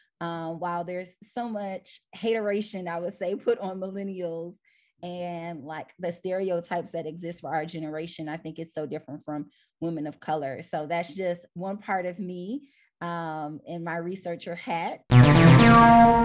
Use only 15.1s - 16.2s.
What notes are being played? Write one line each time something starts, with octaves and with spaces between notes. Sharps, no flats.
B2
D3
E3
C3
A#3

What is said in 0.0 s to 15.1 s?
um, while there's so much hateration, I would say, put on millennials and like the stereotypes that exist for our generation, I think it's so different from women of color. So that's just one part of me um, in my researcher hat.